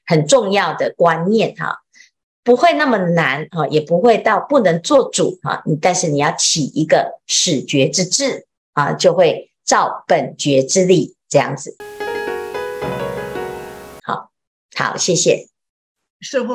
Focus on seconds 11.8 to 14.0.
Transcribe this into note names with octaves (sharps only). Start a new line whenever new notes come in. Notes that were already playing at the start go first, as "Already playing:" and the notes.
Already playing: G#4
G#4
A#4
G#4
F#4 A#4
G#4 B4
C#2 B2 F#3 G#4 B4
B4
A#4 C#5
G#4 B4
F#4 A#4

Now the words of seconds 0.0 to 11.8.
很重要的观念哈，不会那么难啊，也不会到不能做主啊。但是你要起一个始觉之志啊，就会照本觉之力这样子。